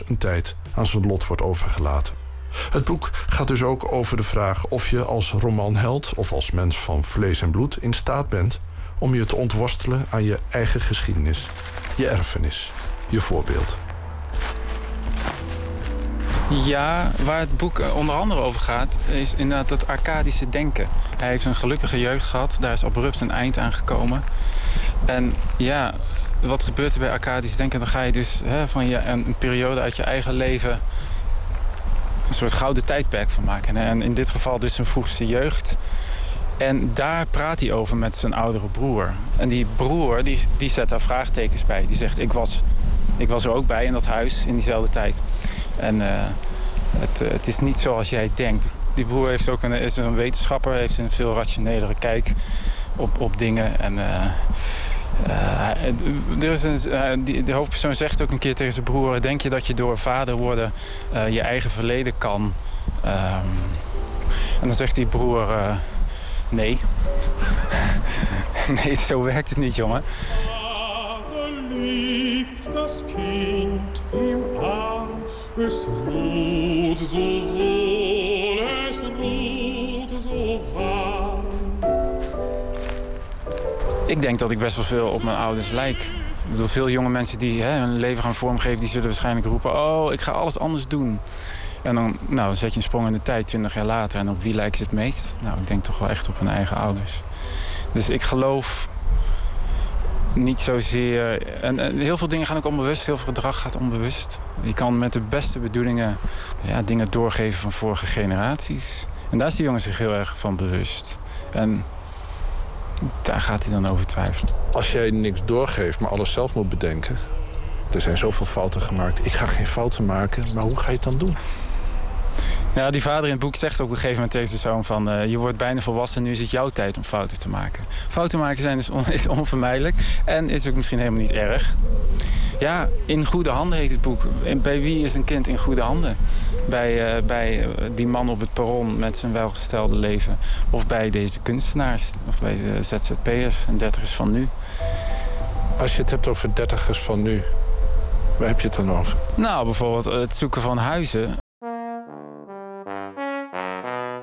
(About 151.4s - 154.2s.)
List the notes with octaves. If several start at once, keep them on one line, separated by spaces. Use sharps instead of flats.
A#3
D2
G3
G2
C#4
F#2
B2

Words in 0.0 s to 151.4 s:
een tijd aan zijn lot wordt overgelaten. Het boek gaat dus ook over de vraag of je als romanheld of als mens van vlees en bloed in staat bent om je te ontworstelen aan je eigen geschiedenis, je erfenis, je voorbeeld. Ja, waar het boek eh, onder andere over gaat, is inderdaad dat Arcadische denken. Hij heeft een gelukkige jeugd gehad, daar is abrupt een eind aan gekomen. En ja, wat gebeurt er bij Arcadisch denken? Dan ga je dus hè, van je, een, een periode uit je eigen leven een soort gouden tijdperk van maken. En in dit geval dus zijn vroegste jeugd. En daar praat hij over met zijn oudere broer. En die broer die, die zet daar vraagtekens bij. Die zegt, ik was, ik was er ook bij in dat huis in diezelfde tijd. En eh, het, eh, het is niet zoals jij denkt. Die broer heeft ook een, is een wetenschapper, heeft een veel rationelere kijk op, op dingen. En, eh, er is een, die, de hoofdpersoon zegt ook een keer tegen zijn broer: Denk je dat je door vader worden je eigen verleden kan? Ehm, en dan zegt die broer: Nee. nee, zo werkt het niet, jongen. liegt das Kind im Arm. Es ruht so wohl, es ruht so warm. Ik denk dat ik best wel veel op mijn ouders lijk. Ik bedoel, veel jonge mensen die hè, hun leven gaan vormgeven, die zullen waarschijnlijk roepen: Oh, ik ga alles anders doen. En dan, nou, dan zet je een sprong in de tijd, 20 jaar later. En op wie lijkt ze het meest? Nou, ik denk toch wel echt op hun eigen ouders. Dus ik geloof niet zozeer. En, heel veel dingen gaan ook onbewust, heel veel gedrag gaat onbewust. Je kan met de beste bedoelingen ja, dingen doorgeven van vorige generaties. En daar is die jongen zich heel erg van bewust. En daar gaat hij dan over twijfelen. Als jij niks doorgeeft, maar alles zelf moet bedenken. Er zijn zoveel fouten gemaakt. Ik ga geen fouten maken, maar hoe ga je het dan doen? Ja, die vader in het boek zegt op een gegeven moment tegen zijn zoon van... eh, je wordt bijna volwassen, nu is het jouw tijd om fouten te maken. Fouten maken zijn dus is onvermijdelijk en is ook misschien helemaal niet erg. Ja, In Goede Handen heet het boek. Bij wie is een kind in goede handen? Bij, eh, bij eh, die man op het perron met zijn welgestelde leven. Of bij deze kunstenaars. Of bij de ZZP'ers en dertigers van nu. Als je het hebt over dertigers van nu, waar heb je het dan over? Nou, bijvoorbeeld het zoeken van huizen.